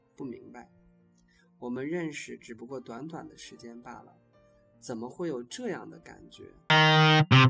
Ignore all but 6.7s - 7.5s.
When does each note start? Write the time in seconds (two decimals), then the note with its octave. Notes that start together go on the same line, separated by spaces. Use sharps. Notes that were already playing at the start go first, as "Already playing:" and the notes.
Already playing: D#3
7.32 C3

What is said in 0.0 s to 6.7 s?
不明白。我们认识只不过短短的时间罢了，怎么会有这样的感觉？